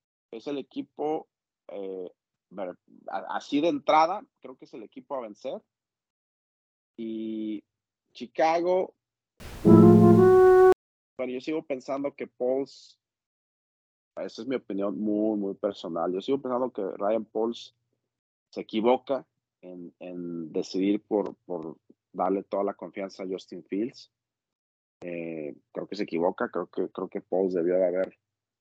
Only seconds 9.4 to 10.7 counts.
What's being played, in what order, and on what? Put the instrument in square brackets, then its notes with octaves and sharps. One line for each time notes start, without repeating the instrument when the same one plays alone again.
[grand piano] A2 F3 G#3 [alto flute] E4
[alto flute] F4
F4
F#4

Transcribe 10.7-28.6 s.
bueno, yo sigo pensando que Pauls, esa es mi opinión muy, muy personal, yo sigo pensando que Ryan Pauls se equivoca en, en decidir por, por, darle toda la confianza a Justin Fields. Eh, creo que se equivoca, creo que, creo que Pauls debió de haber